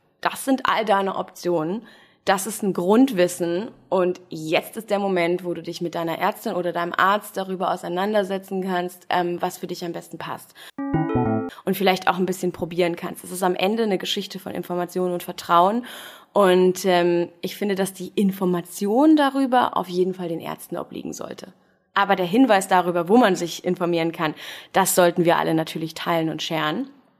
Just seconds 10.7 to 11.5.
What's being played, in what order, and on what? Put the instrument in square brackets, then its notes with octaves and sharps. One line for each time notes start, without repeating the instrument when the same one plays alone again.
[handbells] C#4
[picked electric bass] D#3 [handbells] E4
[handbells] A4
[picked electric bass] B2
[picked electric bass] A2 [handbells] C4